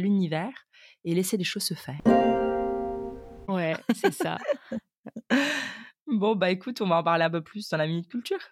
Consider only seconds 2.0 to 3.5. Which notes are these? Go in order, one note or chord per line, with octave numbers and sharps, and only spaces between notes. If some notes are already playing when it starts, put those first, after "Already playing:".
A#3 C4 G4 F5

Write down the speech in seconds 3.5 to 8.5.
Ouais, c'est ça. Bon bah écoute on va en parler un peu plus dans la minute culture.